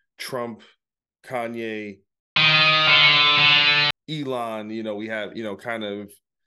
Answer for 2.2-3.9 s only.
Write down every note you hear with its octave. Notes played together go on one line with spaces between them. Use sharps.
D#3
D3
D3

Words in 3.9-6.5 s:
Elon. You know, we had, you know, kind of